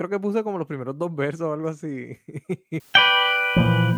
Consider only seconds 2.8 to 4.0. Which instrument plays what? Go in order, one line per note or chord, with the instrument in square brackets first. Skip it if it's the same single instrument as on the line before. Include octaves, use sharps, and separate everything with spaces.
[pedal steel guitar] B4 D5 G5
[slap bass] A#2 E3 F3